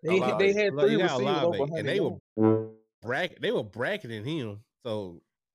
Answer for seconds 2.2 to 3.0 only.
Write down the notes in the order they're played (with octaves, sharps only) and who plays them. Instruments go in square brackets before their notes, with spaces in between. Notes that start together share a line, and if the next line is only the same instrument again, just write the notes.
[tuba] A2